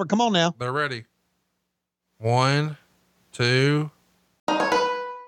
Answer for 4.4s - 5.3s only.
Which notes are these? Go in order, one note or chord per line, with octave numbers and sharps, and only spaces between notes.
D#4
C#5
B4